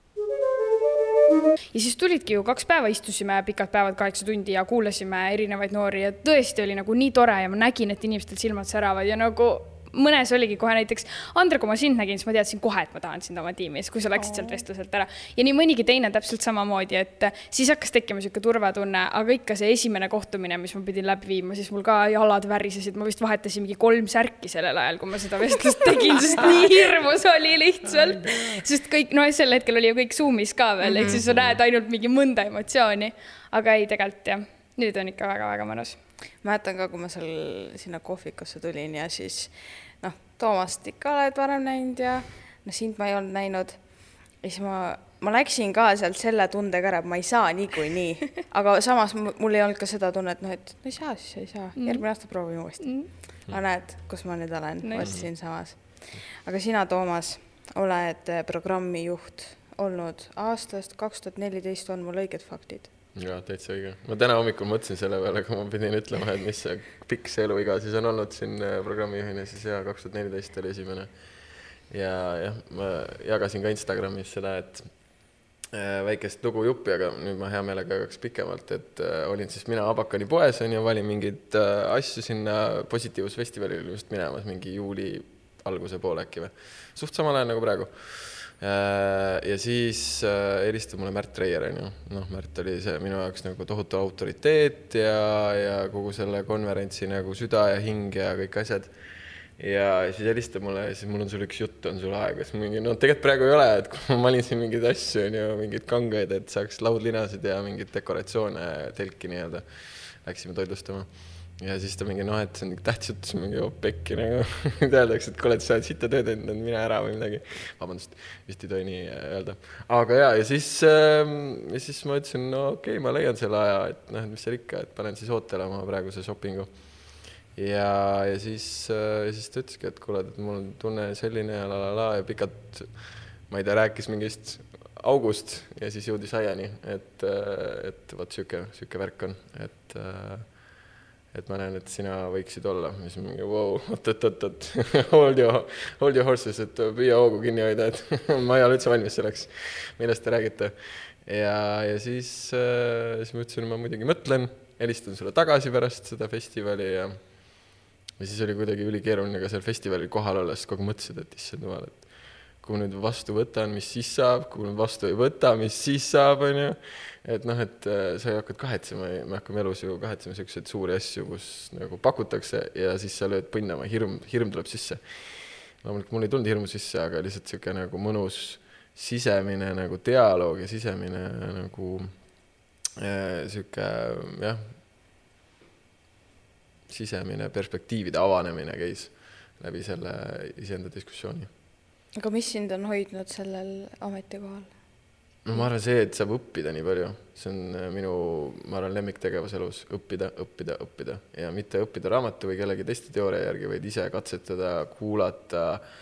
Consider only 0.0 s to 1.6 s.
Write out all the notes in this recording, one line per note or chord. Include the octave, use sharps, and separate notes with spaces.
G#4
C#5
C5
A4
A4
D5
A4
D5
D#4
D#5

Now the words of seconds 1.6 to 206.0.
ja siis tulidki ju kaks päeva, istusime pikad päevad, kaheksa tundi ja kuulasime erinevaid noori ja tõesti oli nagu nii tore ja ma nägin, et inimestel silmad säravad ja nagu mõnes oligi kohe näiteks, Andre, kui ma sind nägin, siis ma teadsin kohe, et ma tahan sind oma tiimi, siis kui sa läksid sealt vestluselt ära. ja nii mõnigi teine täpselt samamoodi, et siis hakkas tekkima sihuke turvatunne, aga ikka see esimene kohtumine, mis ma pidin läbi viima, siis mul ka jalad värisesid, ma vist vahetasin mingi kolm särki sellel ajal, kui ma seda vestlust tegin, sest nii hirmus oli lihtsalt. sest kõik, no sel hetkel oli ju kõik Zoom'is ka veel, ehk siis sa näed ainult mingi mõnda emotsiooni. aga ei, tegelikult jah, nüüd on ikka väga-väga mõnus mäletan ka, kui ma seal sinna kohvikusse tulin ja siis noh, Toomast ikka oled varem näinud ja no sind ma ei olnud näinud. ja siis ma, ma läksin ka sealt selle tundega ära, et ma ei saa niikuinii, aga samas mul ei olnud ka seda tunnet, noh, et no ei saa, siis ei saa mm., järgmine aasta proovime uuesti mm.. aga näed, kus ma nüüd olen nice., vot siinsamas. aga sina, Toomas, oled programmi juht olnud aastast kaks tuhat neliteist, on mul õiged faktid? Jaa, täitsa õige. ma täna hommikul mõtlesin selle peale, kui ma pidin ütlema, et mis see pikk see eluiga siis on olnud siin äh, programmijuhina, siis jaa, kaks tuhat neliteist oli esimene. ja jah, ma jagasin ka Instagramis seda, et äh, väikest lugu juppi, aga nüüd ma hea meelega jagaks pikemalt, et äh, olin siis mina Abakani poes, on ju, valin mingeid äh, asju sinna positiivsusfestivalile just minemas, mingi juuli alguse poole äkki või. suht samal ajal nagu praegu ja siis äh, helistas mulle Märt Reier, onju. noh, Märt oli see minu jaoks nagu tohutu autoriteet ja, ja kogu selle konverentsi nagu süda ja hing ja kõik asjad. ja siis helistab mulle ja siis mul on sulle üks jutt, on sul aega, siis mingi, no tegelikult praegu ei ole, et kui ma valin siin mingeid asju, onju, mingeid kangeid, et saaks laudlinasid ja mingeid dekoratsioone, telki nii-öelda. Läksime toitlustama ja siis ta mingi noh, et see on tähtis jutt, siis mingi oh pekki nagu öeldakse, et kuule, et sa oled sitta tööd teinud, et mine ära või midagi. vabandust, vist ei tohi nii äh, öelda. aga ja, ja siis äh,, ja siis ma ütlesin, no okei okay,, ma leian selle aja, et noh, et mis seal ikka, et panen siis ootele oma praeguse shopping'u. ja, ja siis äh,, siis ta ütleski, et kuule, et mul on tunne selline ja la la la ja pikalt, ma ei tea, rääkis mingist august ja siis jõudis aiani, et, äh, et vot sihuke, sihuke värk on, et äh, et ma näen, et sina võiksid olla, siis mingi vau oot-oot-oot, hold your, hold your horses, et püüa hoogu kinni hoida, et ma ei ole üldse valmis selleks, millest te räägite. ja, ja siis äh,, siis ma ütlesin, ma muidugi mõtlen, helistan sulle tagasi pärast seda festivali ja ja siis oli kuidagi ülikeeruline ka seal festivalil kohal olla, sest kogu aeg mõtlesid, et issand jumal, et kui nüüd vastu võtan, mis siis saab, kui nüüd vastu ei võta, mis siis saab, on ju. et noh, et äh, sa ei hakkad kahetsema, me hakkame elus ju kahetsema niisuguseid suuri asju, kus nagu pakutakse ja siis sa lööd pinnama, hirm, hirm tuleb sisse. loomulikult mul ei tulnud hirmu sisse, aga lihtsalt niisugune nagu mõnus sisemine nagu dialoog ja sisemine nagu niisugune äh, jah, sisemine perspektiivide avanemine käis läbi selle iseenda diskussiooni aga mis sind on hoidnud sellel ametikohal? no ma arvan, see, et saab õppida nii palju, see on äh, minu, ma arvan, lemmiktegevus elus, õppida, õppida, õppida. Ja mitte õppida raamatu või kellegi teiste teooria järgi, vaid ise katsetada, kuulata.